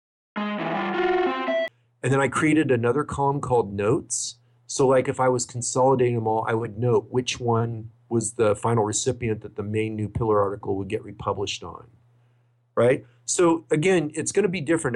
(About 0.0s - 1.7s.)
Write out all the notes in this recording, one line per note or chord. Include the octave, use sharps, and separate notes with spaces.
G#3
D2 E3
G3 F4
F4 F#4
C4
E5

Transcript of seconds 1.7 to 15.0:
And then I created another column called notes. So like if I was consolidating them all, I would note which one was the final recipient that the main new pillar article would get republished on. Right? So again, it's going to be different.